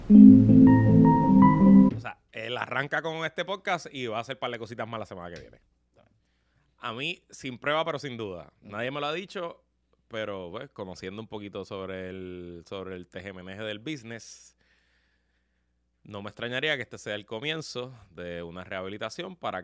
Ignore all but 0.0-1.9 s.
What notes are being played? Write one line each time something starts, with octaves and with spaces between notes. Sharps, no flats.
G#3 C4
A2
E3 A3 C4
A2 A#5
E3 A3 C4
D#3 A#5
G3 C4
D#3 B5
G3
C4